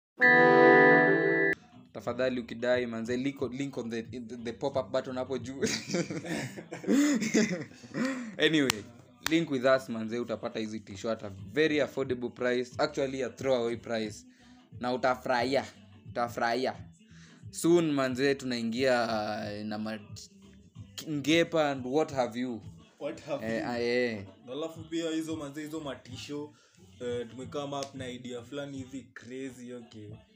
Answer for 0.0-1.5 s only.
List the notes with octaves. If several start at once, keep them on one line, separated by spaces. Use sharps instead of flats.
D3 E3 B3 G4 G#6 A6 B6